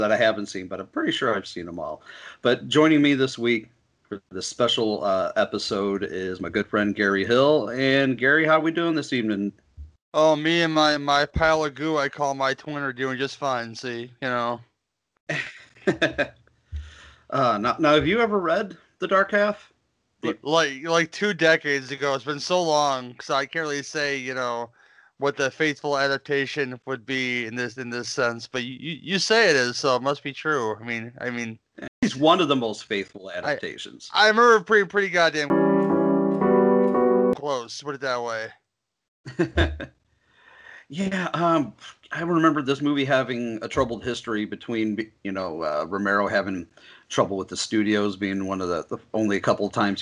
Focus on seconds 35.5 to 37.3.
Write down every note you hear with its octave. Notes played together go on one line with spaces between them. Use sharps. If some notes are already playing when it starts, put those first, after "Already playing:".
Already playing: E3 G3 C#4
E3 G3 C#4
G3 B3 F#4 B4
G3 B3 F#4 B4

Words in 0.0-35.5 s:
that I haven't seen, but I'm pretty sure I've seen them all. But joining me this week for this special uh, episode is my good friend Gary Hill. And Gary, how are we doing this evening? Oh, me and my my pile of goo I call my twin are doing just fine. See, you know. uh, now, now, have you ever read The Dark Half? Like like two decades ago. It's been so long so I can't really say you know what the faithful adaptation would be in this in this sense. But you you, say it is, so it must be true. I mean I mean. He's one of the most faithful adaptations. I, I remember pretty pretty goddamn